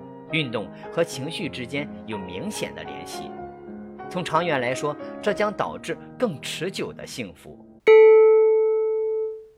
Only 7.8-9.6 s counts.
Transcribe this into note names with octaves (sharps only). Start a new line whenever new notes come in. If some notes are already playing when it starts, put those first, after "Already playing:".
A4 C#7